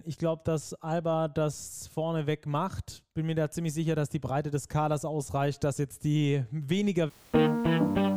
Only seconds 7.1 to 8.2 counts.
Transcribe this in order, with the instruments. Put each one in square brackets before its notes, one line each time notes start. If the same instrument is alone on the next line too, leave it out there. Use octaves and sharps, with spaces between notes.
[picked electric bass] D#3 [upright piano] A#3
[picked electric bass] E3
[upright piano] G2
[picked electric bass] G3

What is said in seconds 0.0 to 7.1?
Ich glaube, dass Alba das vorneweg macht. Bin mir da ziemlich sicher, dass die Breite des Kaders ausreicht, dass jetzt die weniger